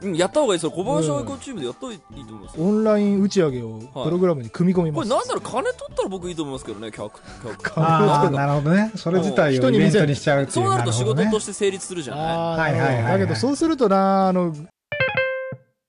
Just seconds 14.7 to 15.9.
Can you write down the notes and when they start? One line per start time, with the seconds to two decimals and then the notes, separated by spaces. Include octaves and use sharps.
14.92 D5
15.00 C5
15.09 G#5
15.17 C5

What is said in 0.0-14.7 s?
うん、やった方がいいですよ。小林愛子チームでやった方がいいと思いますよ。オンライン打ち上げをプログラムに組み込みます。これなんなら金取ったら僕いいと思いますけどね、客、客。ああ、なるほどね。それ自体をイベントにしちゃうってい。そううなると仕事としして成立するじゃない？はいはいはいはいだけどそうするとな、あの、